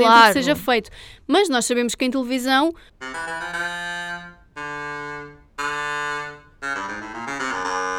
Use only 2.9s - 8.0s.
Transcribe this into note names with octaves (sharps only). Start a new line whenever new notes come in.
C3
E3
E3
F3
F3
D3
D3
C#3
G2
G#2
A2
A#2
C#3
C3
F#2
F#2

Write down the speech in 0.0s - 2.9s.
dentro que seja feito. Mas nós sabemos que em televisão